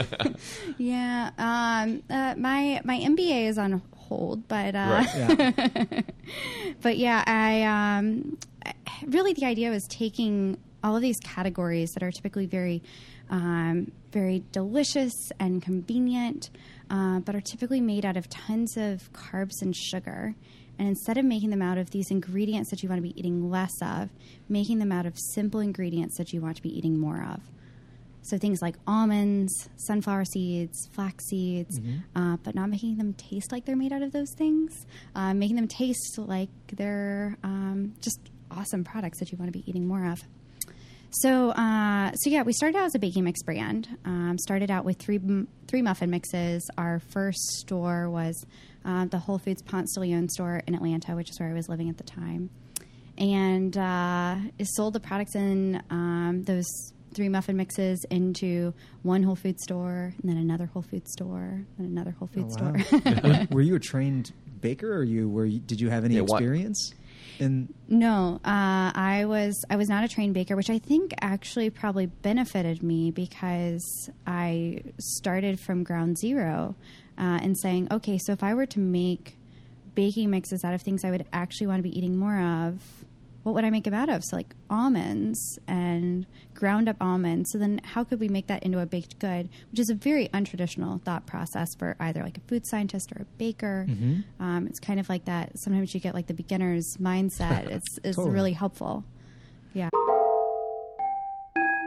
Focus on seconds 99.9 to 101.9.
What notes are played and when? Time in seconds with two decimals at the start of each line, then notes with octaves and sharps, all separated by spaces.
99.93 G#4 A#4 A#5 C6 D#6
100.07 A4 B4 E5 F5 G5
100.99 G5
101.56 E4 G5 G#6 D#7